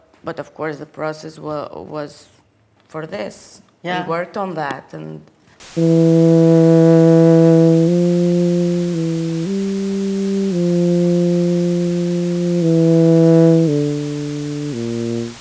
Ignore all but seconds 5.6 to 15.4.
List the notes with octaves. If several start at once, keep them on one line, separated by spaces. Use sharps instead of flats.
E3
F3
E3
G3
F3
E3
D3
A#2